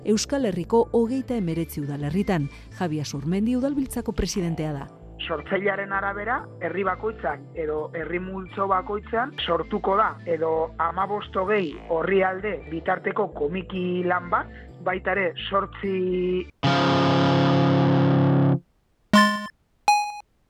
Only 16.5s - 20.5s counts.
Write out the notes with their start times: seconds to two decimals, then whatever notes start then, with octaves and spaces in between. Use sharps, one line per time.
16.64 C#3 F3
19.13 G#3 C6 A6
19.88 G#5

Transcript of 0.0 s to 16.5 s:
Euskal Herriko hogeita emeretzi udalerritan. Javier Surmendi udalbiltzako presidentea da sortzailearen arabera, herri bakoitzak edo herri multzo bakoitzan sortuko da edo amabosto gehi horri alde bitarteko komiki lan bat, baita ere sortzi